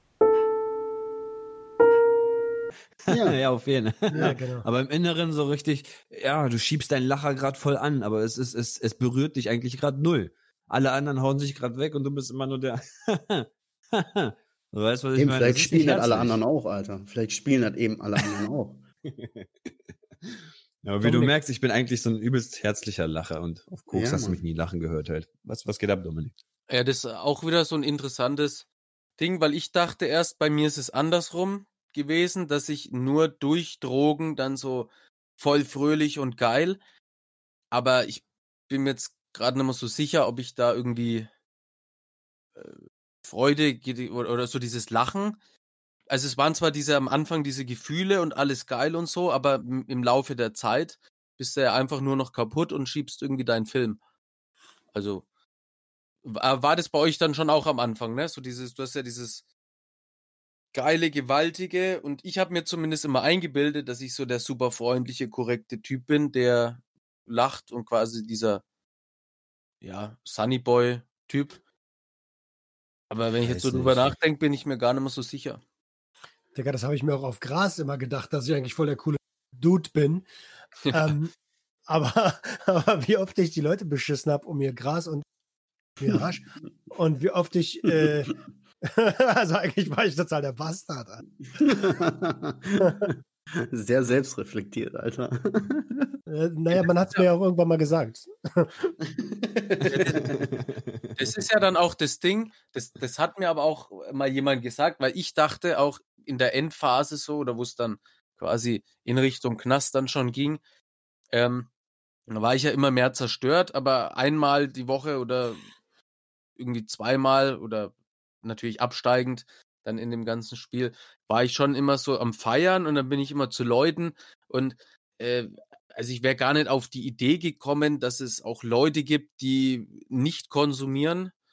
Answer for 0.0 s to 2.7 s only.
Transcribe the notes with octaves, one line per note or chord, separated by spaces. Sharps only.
A4
A#4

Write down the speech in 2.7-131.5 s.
ja. ja, auf jeden Fall. Ja, genau. Aber im Inneren so richtig, ja, du schiebst deinen Lacher gerade voll an, aber es ist, es, es berührt dich eigentlich gerade null. Alle anderen hauen sich gerade weg und du bist immer nur der. du weißt, was ich eben, meine? Vielleicht spielen das alle anderen auch, Alter. Vielleicht spielen das eben alle anderen auch. Ja, aber wie du merkst, ich bin eigentlich so ein übelst herzlicher Lacher und auf Koks ja, hast du mich nie lachen gehört halt. Was, was geht ab, Dominik? Ja, das ist auch wieder so ein interessantes Ding, weil ich dachte erst, bei mir ist es andersrum gewesen, dass ich nur durch Drogen dann so voll fröhlich und geil. Aber ich bin mir jetzt gerade nicht mehr so sicher, ob ich da irgendwie äh, Freude oder, so dieses Lachen. Also es waren zwar diese am Anfang diese Gefühle und alles geil und so, aber im Laufe der Zeit bist du ja einfach nur noch kaputt und schiebst irgendwie deinen Film. Also war das bei euch dann schon auch am Anfang, ne? So dieses, du hast ja dieses geile, gewaltige und ich habe mir zumindest immer eingebildet, dass ich so der super freundliche, korrekte Typ bin, der lacht und quasi dieser ja, Sunnyboy Typ. Aber wenn ich jetzt so drüber nachdenke, bin ich mir gar nicht mehr so sicher. Digga, das habe ich mir auch auf Gras immer gedacht, dass ich eigentlich voll der coole Dude bin. Ja. Ähm, aber, aber wie oft ich die Leute beschissen habe um ihr Gras und Mirage. Und wie oft ich, äh, also eigentlich war ich total der Bastard. Sehr selbstreflektiert, Alter. Äh, naja, man hat es mir ja auch irgendwann mal gesagt. Das ist ja dann auch das Ding, das, das hat mir aber auch mal jemand gesagt, weil ich dachte auch in der Endphase so, oder wo es dann quasi in Richtung Knast dann schon ging, ähm, Da war ich ja immer mehr zerstört, aber einmal die Woche oder irgendwie zweimal oder natürlich absteigend dann in dem ganzen Spiel war ich schon immer so am Feiern und dann bin ich immer zu Leuten und äh, also ich wäre gar nicht auf die Idee gekommen, dass es auch Leute gibt, die nicht konsumieren